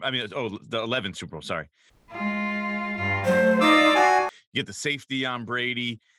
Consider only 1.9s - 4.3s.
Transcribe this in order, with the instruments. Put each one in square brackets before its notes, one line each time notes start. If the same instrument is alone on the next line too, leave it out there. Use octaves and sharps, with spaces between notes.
[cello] G#3 F4
G2 F4
[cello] F#3 A3 [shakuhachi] C5
[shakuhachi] D#4 [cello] F4 D5 [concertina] D6 E6
[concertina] F#4 G#5 [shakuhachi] A5